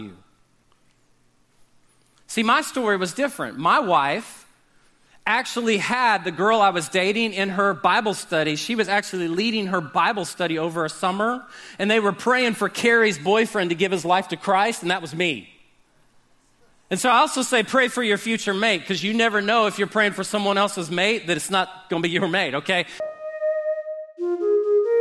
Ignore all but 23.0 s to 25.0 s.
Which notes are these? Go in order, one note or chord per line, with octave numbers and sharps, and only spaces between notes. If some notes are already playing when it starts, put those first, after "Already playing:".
Already playing: D#5
F4
G#4
G#4
A#4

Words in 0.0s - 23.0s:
you. See, my story was different. My wife actually had the girl I was dating in her Bible study. She was actually leading her Bible study over a summer, and they were praying for Carrie's boyfriend to give his life to Christ, and that was me. And so I also say pray for your future mate because you never know if you're praying for someone else's mate that it's not going to be your mate, okay?